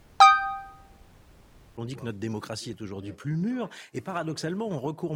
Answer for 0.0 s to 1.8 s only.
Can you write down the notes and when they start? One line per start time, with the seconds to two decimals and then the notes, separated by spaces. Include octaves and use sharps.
0.20 G5 D#6 G6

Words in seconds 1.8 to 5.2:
On dit que notre démocratie est aujourd'hui plus mûre, et paradoxalement, on recourt